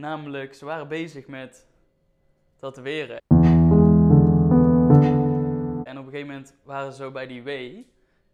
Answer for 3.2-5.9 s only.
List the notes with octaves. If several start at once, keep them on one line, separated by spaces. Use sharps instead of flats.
E2
G#3
D3
B3
D3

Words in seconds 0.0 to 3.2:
Namelijk, ze waren bezig met tatoeëren.